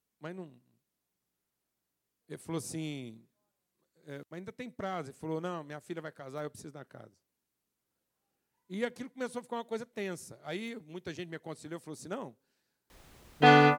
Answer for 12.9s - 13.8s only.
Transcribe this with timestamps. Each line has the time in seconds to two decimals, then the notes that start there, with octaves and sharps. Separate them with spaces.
13.42 D3 B3 D4